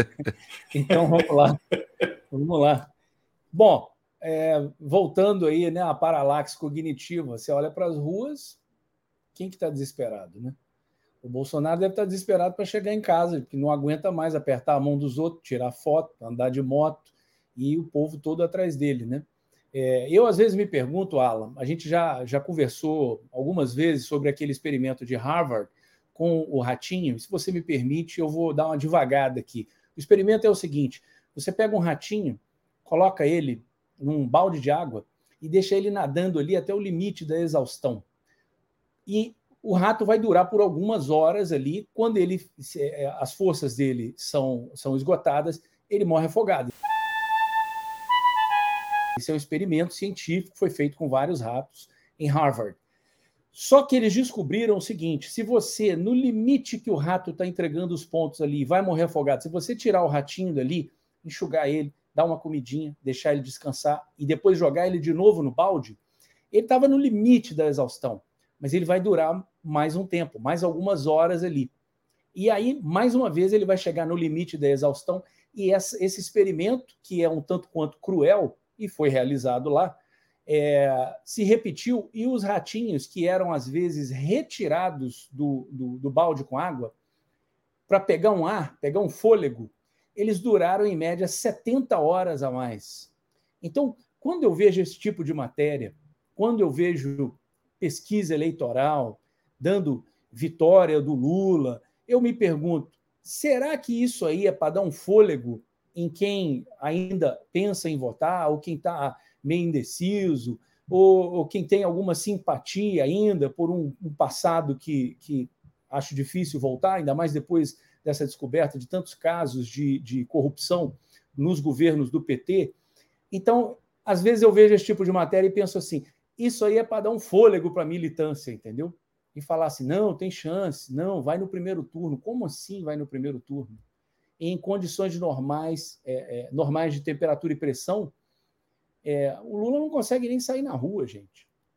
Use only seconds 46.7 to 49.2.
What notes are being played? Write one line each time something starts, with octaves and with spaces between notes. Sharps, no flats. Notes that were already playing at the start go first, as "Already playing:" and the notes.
G#5
A5
B5
B5
A5
G#5
G#5